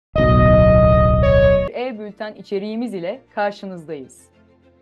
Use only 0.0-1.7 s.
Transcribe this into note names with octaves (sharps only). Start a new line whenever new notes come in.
D1 B1 D#5
C#5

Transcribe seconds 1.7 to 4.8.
e-bülten içeriğimiz ile karşınızdayız.